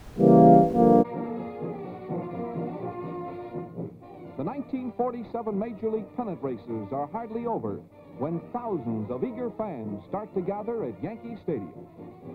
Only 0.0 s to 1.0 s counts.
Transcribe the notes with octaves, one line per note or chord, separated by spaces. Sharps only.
C#3 E3 G3 A#3
G2 D3 F3 A#3